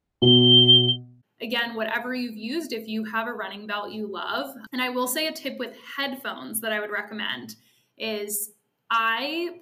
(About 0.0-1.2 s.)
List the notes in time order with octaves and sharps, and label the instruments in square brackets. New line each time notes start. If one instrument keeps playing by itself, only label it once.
[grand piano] B2 [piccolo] G7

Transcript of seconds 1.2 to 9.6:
again, whatever you've used, if you have a running belt you love. And I will say a tip with headphones that I would recommend is I